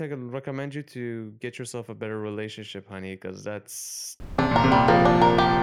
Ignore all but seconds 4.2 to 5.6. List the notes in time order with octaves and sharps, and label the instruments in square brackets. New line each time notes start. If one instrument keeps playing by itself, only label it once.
[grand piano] C3 [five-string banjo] D4
[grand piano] A#2
[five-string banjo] A#4
[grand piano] C3
[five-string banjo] G3
[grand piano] F3 [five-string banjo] A#3
[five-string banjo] D4
A#4
G4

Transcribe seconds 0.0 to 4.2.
take recommend you to get yourself a better relationship, honey, because that's